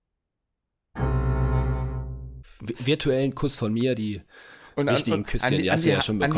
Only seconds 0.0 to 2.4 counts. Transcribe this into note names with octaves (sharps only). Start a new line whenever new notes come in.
B1 C3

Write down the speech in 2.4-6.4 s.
Virtuellen Kuss von mir, die und richtigen Küsschen, an die, die hast du ja schon bekommen.